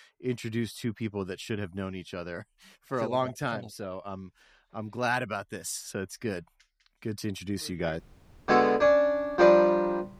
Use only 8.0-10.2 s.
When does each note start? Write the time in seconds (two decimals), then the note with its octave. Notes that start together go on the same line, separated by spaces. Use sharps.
8.48 D3 G#3 B3 F#4 A4
8.80 C#4 D4
9.38 F3 G3 D4 A#4 B4